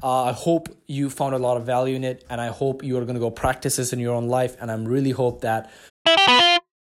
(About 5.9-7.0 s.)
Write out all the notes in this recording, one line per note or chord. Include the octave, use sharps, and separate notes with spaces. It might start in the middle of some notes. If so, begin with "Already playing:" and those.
E4
G4
B3
F4